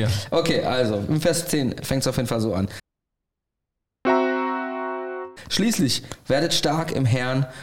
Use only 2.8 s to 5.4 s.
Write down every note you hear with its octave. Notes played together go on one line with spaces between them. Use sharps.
C4 F#4 E5 A#5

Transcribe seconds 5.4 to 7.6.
Schließlich werdet stark im Herrn